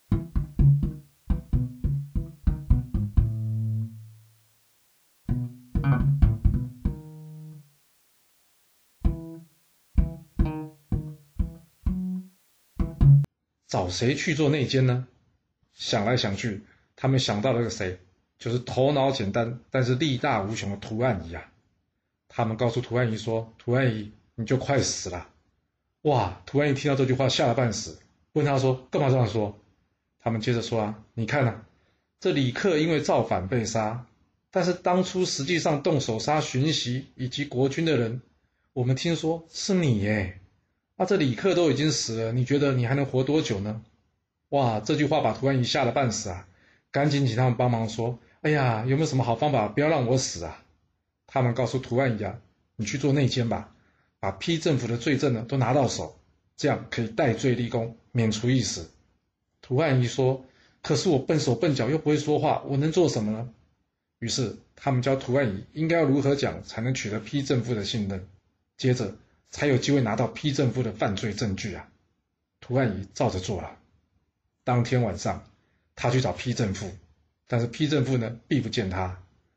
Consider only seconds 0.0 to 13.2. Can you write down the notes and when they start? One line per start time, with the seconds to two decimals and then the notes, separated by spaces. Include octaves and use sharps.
0.12 E3
0.36 D#3
0.59 C#3
0.83 D#3
1.30 E3
1.53 B2
1.84 C#3
2.15 E3
2.47 D#3
2.70 B2
2.94 G#2
3.17 A2
5.29 B2
5.75 D#3
5.84 C#3
5.92 B2
6.00 C#3
6.22 A2
6.45 A2
6.54 B2
6.85 D#3
9.05 E3
9.98 E3
10.39 E3
10.45 D#3
10.92 D#3
11.39 E3
11.86 F#3
12.80 E3
13.01 C#3